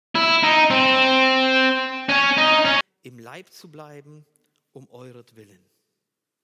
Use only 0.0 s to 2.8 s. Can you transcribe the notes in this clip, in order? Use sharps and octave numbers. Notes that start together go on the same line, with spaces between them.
E4
D#4
C4
C#4
D#4
C#4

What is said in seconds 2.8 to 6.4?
im Leib zu bleiben, um euretwillen.